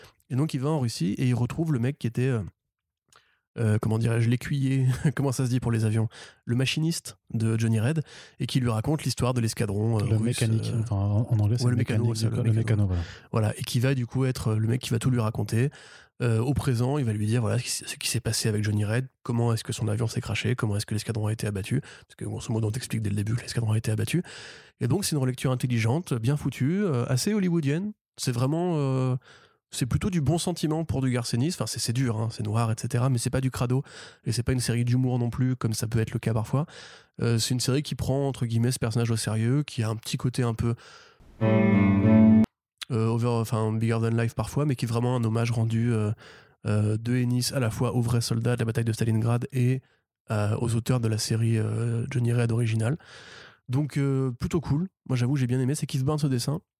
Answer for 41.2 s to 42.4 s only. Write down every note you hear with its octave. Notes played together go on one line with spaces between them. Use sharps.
A2 G3
G2
A2 A3